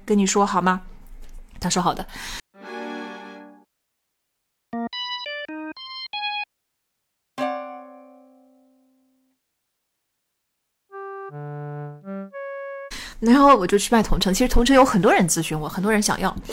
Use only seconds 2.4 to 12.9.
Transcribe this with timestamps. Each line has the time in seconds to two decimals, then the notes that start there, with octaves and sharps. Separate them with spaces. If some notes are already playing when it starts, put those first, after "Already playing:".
2.60 G3 A#3 D4 F#4 G#5
4.73 A#3
4.93 B5
5.26 D5
5.49 D#4
5.77 C6
6.13 G#5
7.38 C4 C#5 D5 F#5
10.91 G4
11.31 D3
12.04 G3
12.33 C#5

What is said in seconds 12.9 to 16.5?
然后我就去卖同城，其实同城有很多人咨询我，很多人想要。